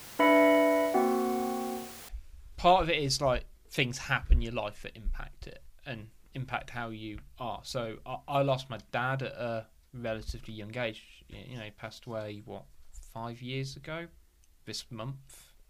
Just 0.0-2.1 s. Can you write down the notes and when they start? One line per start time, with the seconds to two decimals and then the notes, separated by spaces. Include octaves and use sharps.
0.19 D4 B4 E5 B5 A#6 C#7
0.94 A#3 C4 F#4 F#5 G5